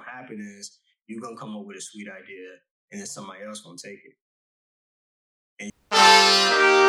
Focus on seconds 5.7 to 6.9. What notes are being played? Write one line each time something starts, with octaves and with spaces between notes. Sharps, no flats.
G3 C4 F4 A4
A#3 D#4 G4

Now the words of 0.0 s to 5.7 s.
happen is you're gonna come up with a sweet idea and then somebody else gonna take it. And